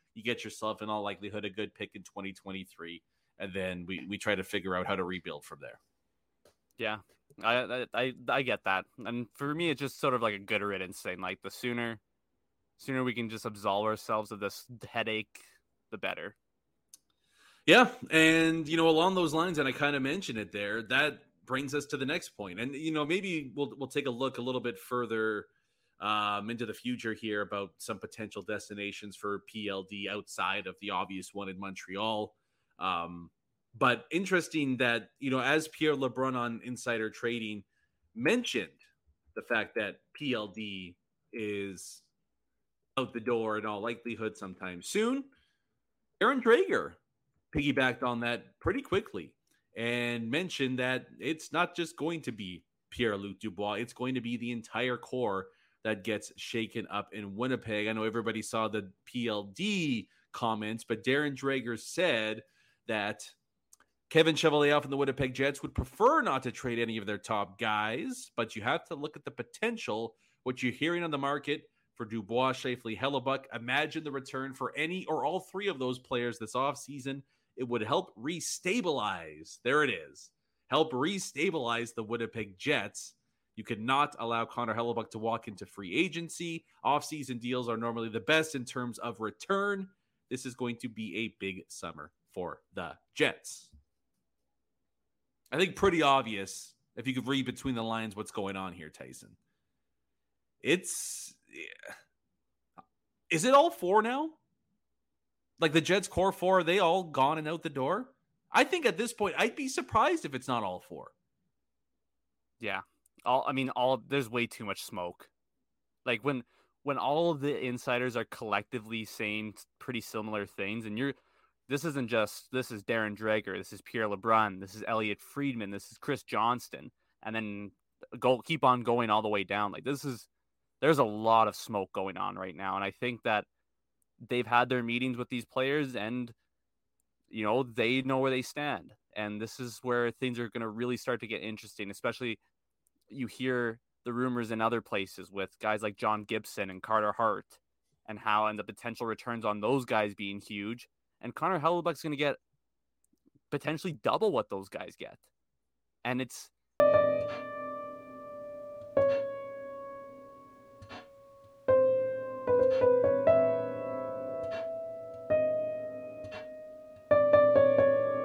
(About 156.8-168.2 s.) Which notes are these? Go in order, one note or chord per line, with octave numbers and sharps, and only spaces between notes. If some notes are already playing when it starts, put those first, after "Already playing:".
Already playing: D5 D#5
D5
C#5
C5
B4
C5
B4
C#5
E5
D#5
D5
D5
C#5
C#5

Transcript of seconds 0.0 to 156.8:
You get yourself in all likelihood a good pick in 2023, and then we we try to figure out how to rebuild from there. Yeah, I I I get that, and for me, it's just sort of like a good riddance thing. Like the sooner, sooner we can just absolve ourselves of this headache, the better. Yeah, and you know, along those lines, and I kind of mentioned it there. That brings us to the next point, and you know, maybe we'll we'll take a look a little bit further um, into the future here about some potential destinations for PLD outside of the obvious one in Montreal. Um, but interesting that you know, as Pierre LeBrun on Insider Trading mentioned the fact that PLD is out the door in all likelihood sometime soon. Darren Dreger piggybacked on that pretty quickly and mentioned that it's not just going to be Pierre Luc Dubois, it's going to be the entire core that gets shaken up in Winnipeg. I know everybody saw the PLD comments, but Darren Dreger said that Kevin Cheveldayoff and the Winnipeg Jets would prefer not to trade any of their top guys, but you have to look at the potential, what you're hearing on the market for Dubois, Scheifele, Hellebuyck. Imagine the return for any or all three of those players this offseason it would help restabilize. There it is. Help restabilize the Winnipeg Jets. You could not allow Connor Hellebuyck to walk into free agency. Offseason deals are normally the best in terms of return. This is going to be a big summer for the Jets. I think pretty obvious if you could read between the lines what's going on here, Tyson. It's yeah. is it all four now? Like the Jets core four, are they all gone and out the door? I think at this point, I'd be surprised if it's not all four. Yeah. All I mean, all there's way too much smoke. Like when when all of the insiders are collectively saying pretty similar things, and you're this isn't just this is Darren Dreger, this is Pierre LeBrun, this is Elliotte Friedman, this is Chris Johnston, and then go keep on going all the way down. Like this is there's a lot of smoke going on right now, and I think that they've had their meetings with these players and you know they know where they stand and this is where things are going to really start to get interesting especially you hear the rumors in other places with guys like John Gibson and Carter Hart and how and the potential returns on those guys being huge and Connor Hellebuyck's going to get potentially double what those guys get and it's